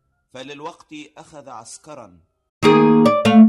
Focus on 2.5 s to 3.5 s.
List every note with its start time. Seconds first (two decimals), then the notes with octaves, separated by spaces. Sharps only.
2.63 D#3 A#3 G#4
3.05 D5
3.25 A3 F5